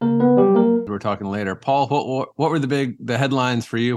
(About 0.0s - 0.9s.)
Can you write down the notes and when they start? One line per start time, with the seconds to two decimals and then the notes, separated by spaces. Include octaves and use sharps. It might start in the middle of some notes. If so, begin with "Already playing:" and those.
0.01 C#3 A#3 A#4
0.20 B3 B4
0.37 F#3 G3 G4
0.55 A#3 A#4